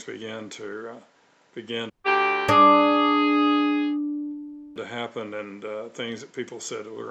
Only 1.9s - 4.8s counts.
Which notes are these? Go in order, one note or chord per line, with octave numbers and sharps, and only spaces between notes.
D2 G4
D4 G#4